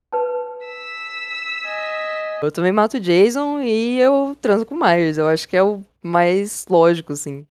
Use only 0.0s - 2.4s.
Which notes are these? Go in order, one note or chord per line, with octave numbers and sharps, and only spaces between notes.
B4 A5
E6 B6
D#5 G#5